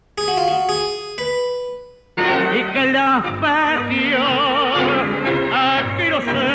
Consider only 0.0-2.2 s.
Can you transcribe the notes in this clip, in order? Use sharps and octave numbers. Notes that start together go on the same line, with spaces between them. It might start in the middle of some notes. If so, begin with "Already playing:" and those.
G#4
F#4
F4
F#4
G#4
B4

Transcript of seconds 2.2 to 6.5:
y que los patios aquí no se